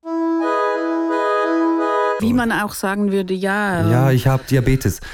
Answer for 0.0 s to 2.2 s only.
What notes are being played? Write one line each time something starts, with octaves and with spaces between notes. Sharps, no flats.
E4
G#4 B4 D#5 G#5
E4
G#4 B4 D#5 G#5
E4
G#4 B4 D#5 G#5